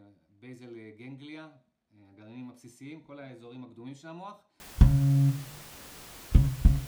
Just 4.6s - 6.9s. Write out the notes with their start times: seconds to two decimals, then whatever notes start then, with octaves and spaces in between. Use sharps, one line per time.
4.81 C#3
6.35 C#3
6.65 C#3